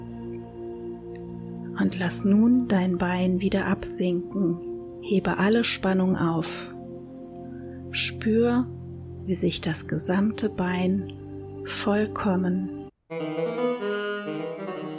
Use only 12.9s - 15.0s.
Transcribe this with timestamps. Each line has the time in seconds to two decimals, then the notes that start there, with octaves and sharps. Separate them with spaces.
13.11 E3
13.20 D#3
13.37 E3
13.46 A#3
13.57 B3
13.80 G#3
14.26 D#3
14.38 E3
14.58 G3
14.67 F#3
14.76 D#3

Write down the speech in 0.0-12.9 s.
Und lass nun dein Bein wieder absinken. Hebe alle Spannung auf. Spür, wie sich das gesamte Bein vollkommen